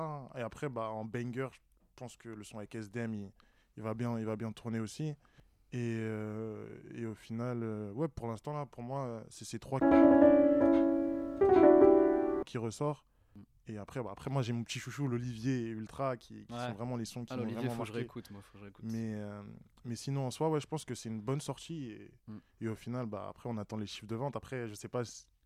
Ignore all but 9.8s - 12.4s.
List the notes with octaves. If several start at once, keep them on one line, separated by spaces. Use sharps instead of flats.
C#4 E4
C#4 E4
D4
C#4
D4
C#4 E4
G4
F#4
E4
D4 F#4
E4 G4